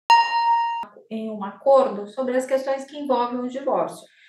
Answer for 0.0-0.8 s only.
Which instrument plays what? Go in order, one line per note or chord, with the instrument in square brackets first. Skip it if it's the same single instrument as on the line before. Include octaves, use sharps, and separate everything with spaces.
[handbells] A#5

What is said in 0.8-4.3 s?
em um acordo sobre as questões que envolvem o divórcio.